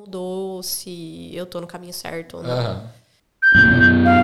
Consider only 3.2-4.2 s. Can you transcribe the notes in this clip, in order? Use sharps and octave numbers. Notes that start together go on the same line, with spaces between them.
G6
F#2 A#2 C#3
F#2 B2
F5